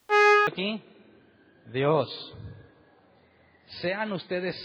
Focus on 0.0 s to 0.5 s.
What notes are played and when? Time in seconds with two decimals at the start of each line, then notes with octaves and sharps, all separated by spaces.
0.11 G#4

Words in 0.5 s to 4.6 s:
aquí? Dios. Sean ustedes